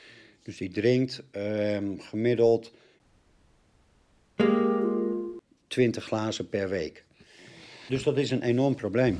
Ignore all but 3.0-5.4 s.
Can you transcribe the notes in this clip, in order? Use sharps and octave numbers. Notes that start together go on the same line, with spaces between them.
G#3 A#3 G4
F4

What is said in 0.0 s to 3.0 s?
Dus die drinkt ehm, gemiddeld